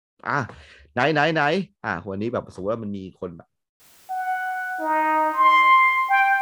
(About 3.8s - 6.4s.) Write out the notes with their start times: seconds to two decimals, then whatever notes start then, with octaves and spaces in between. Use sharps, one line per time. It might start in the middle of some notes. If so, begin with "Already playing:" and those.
4.10 F#5
4.80 D#4
5.34 C6
6.10 G5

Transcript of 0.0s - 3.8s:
อะไหนไหนไหนอะวันนี้แบบสมมติว่ามันมีคนแบบ